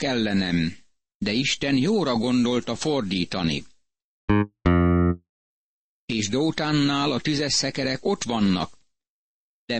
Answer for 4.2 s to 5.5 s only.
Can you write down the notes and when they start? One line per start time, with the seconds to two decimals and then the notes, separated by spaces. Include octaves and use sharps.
4.29 G#2
4.66 F2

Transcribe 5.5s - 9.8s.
És Dótánnál a tüzes szekerek ott vannak, de